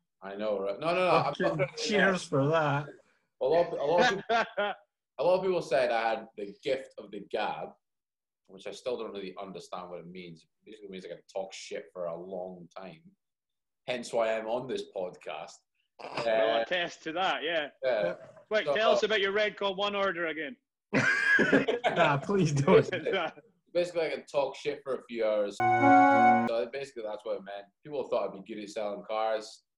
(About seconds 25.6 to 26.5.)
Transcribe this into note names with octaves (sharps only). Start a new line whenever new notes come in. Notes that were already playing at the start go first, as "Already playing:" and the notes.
Already playing: A#2 F#5
C#4
A#2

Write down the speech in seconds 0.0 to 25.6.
I know, right? No, no, no. I'm not Cheers for that. A lot, a lot of people a lot of people said I had the gift of the gab, which I still don't really understand what it means. It basically means I can talk shit for a long time. Hence why I'm on this podcast. We'll Uh, attest to that, yeah. yeah. Quick, So- tell us about your Redcon 1 order again. nah, please don't. Basically, I can talk shit for a few hours.